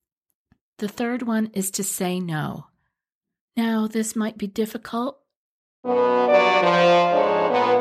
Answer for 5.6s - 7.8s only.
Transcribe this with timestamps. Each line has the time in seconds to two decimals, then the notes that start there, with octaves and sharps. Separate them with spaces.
5.84 F#2 B2 B3
6.27 G2 F#3 D5
6.61 F3
7.11 F2 G#2 G#3 D4 C#5
7.49 A#2 B3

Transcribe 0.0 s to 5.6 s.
The third one is to say no. Now, this might be difficult,